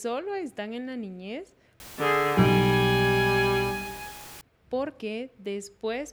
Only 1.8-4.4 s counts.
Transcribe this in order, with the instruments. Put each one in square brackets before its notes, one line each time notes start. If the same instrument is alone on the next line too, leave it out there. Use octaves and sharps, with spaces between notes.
[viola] D3 G#4
[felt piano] B1 [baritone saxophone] G3 [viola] G#5